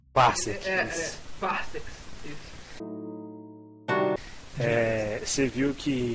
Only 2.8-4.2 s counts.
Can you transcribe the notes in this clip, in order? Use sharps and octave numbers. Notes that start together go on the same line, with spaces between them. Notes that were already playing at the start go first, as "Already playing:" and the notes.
Already playing: A2 F#3 D#4
C3 D#3 G3 D4 F#4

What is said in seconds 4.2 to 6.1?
É, você viu que